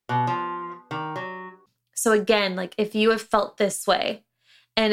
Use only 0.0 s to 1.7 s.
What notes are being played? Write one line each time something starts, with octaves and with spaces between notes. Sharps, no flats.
B2
F3
D#3
F#3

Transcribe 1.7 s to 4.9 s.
So, again, like if you have felt this way, and